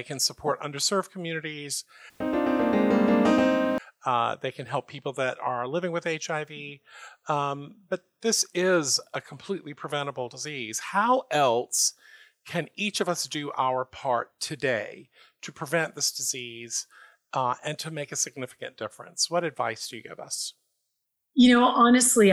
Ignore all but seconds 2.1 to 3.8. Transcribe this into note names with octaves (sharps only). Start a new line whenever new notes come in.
C4 D#4
D4 F4
C4 D#4
A#3 D4
G#3 C4
G3 A#3
A#3 D4
C4 D#4
C4 D#4